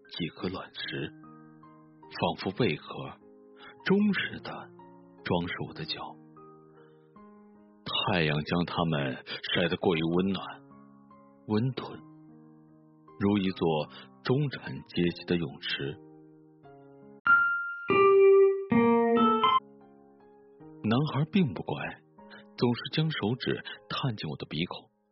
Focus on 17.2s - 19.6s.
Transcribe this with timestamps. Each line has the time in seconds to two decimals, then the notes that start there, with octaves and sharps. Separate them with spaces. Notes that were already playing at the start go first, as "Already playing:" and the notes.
17.27 F6
17.90 G4
18.72 A#3
19.17 A4
19.44 C6